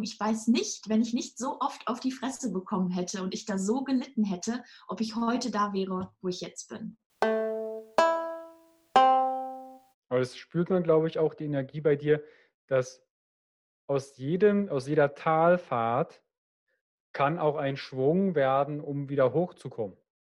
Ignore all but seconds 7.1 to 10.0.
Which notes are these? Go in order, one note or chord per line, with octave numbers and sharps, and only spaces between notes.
A3
E4
C4